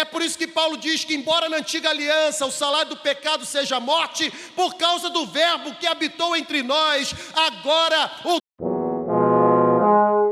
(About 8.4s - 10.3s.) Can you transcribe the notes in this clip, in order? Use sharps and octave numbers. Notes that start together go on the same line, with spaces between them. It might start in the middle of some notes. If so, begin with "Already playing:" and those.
E2 A#2 F#3
B2 F3 G#3
G#3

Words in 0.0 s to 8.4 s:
por isso que Paulo diz que, embora na antiga aliança o salário do pecado seja morte, por causa do Verbo que habitou entre nós, agora o